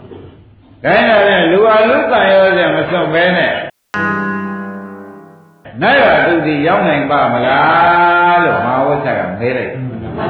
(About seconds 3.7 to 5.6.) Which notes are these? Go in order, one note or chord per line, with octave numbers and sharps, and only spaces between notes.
G2 E3 G3 G#3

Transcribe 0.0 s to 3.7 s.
ဒါရင်လူအလူတန်ရောစမစွန့်ပဲနဲ့